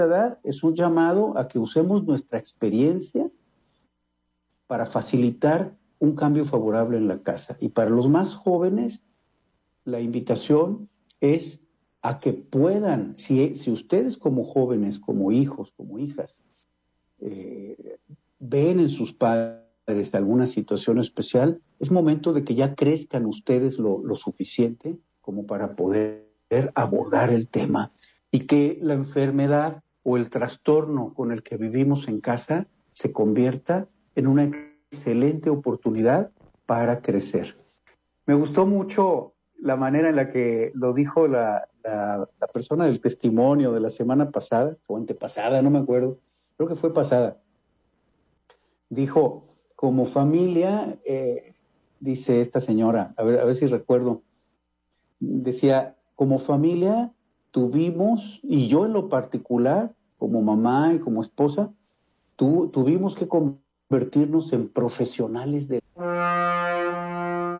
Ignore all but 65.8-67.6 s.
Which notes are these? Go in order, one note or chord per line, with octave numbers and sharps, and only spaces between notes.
F3
F3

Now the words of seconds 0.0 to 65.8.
edad, es un llamado a que usemos nuestra experiencia para facilitar un cambio favorable en la casa. Y para los más jóvenes, la invitación es a que puedan, si, si ustedes como jóvenes, como hijos, como hijas, eh, ven en sus padres alguna situación especial, es momento de que ya crezcan ustedes lo, lo suficiente como para poder abordar el tema y que la enfermedad o el trastorno con el que vivimos en casa se convierta en una excelente oportunidad para crecer. Me gustó mucho la manera en la que lo dijo la, la, persona del testimonio de la semana pasada, o antepasada, no me acuerdo, creo que fue pasada. Dijo, como familia, eh, dice esta señora, a ver, a ver si recuerdo, decía, como familia tuvimos, y yo en lo particular, como mamá y como esposa, tu, tuvimos que convertirnos en profesionales de